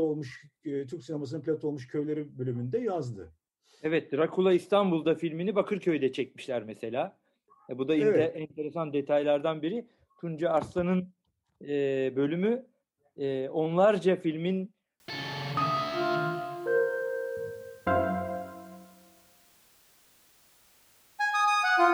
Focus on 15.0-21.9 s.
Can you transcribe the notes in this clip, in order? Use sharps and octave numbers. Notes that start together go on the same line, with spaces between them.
C#3 A4
D3 E5 D#6
F4
A#4 C5 G6
F#2 E4 C5 F5
G#5
D#6
D#6
F#5
F4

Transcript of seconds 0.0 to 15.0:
olmuş, e, Türk sinemasının plato olmuş köyleri bölümünde yazdı. Evet, Dracula İstanbul'da filmini Bakırköy'de çekmişler mesela. E, bu da evet. enteresan detaylardan biri. Tunca Arslan'ın e, bölümü e, onlarca filmin